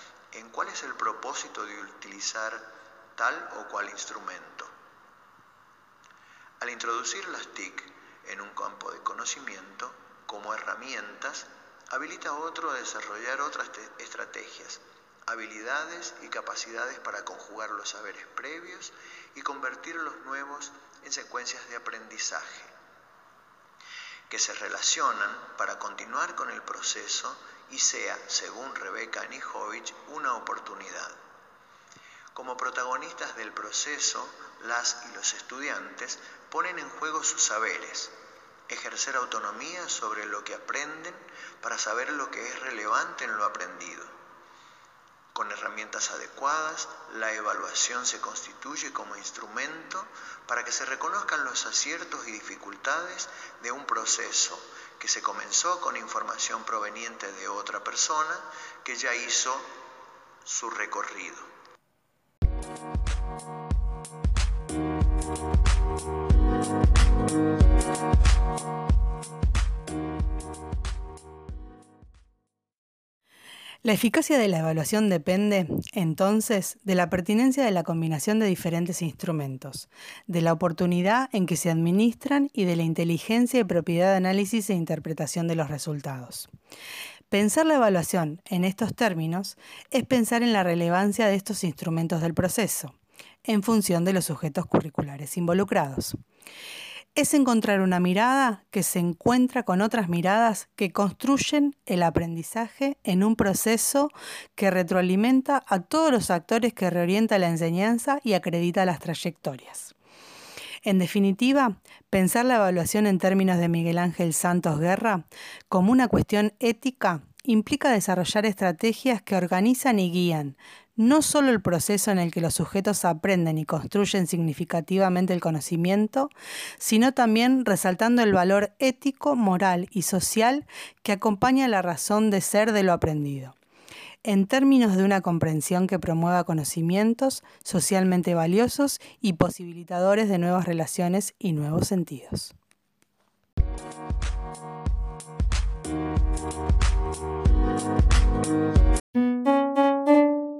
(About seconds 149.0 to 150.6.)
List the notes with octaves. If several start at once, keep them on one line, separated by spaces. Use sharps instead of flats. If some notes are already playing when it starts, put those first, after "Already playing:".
B3
C#4
C#4
D4